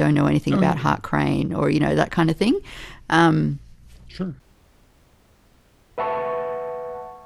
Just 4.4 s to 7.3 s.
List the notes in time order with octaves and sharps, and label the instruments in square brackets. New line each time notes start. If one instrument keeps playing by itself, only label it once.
[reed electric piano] B4 E5 F#5 A5 C#6